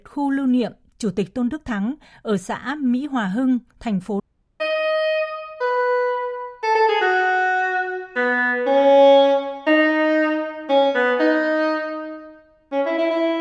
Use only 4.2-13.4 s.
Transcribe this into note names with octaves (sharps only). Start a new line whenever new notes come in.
D#5
B4
A4
A4
G#4
F#4
B3
C#4
D#4
C#4
B3
D#4
C#4
E4
E4
E4